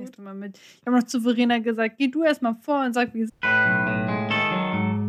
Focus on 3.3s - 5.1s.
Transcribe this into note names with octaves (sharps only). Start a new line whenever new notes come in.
A2 B4
B1
A2
G#3
D#3 A4
F#3
G#2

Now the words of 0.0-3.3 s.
nächste Mal mit. Ich habe noch zu Verena gesagt, geh du erst mal vor und sag, wie es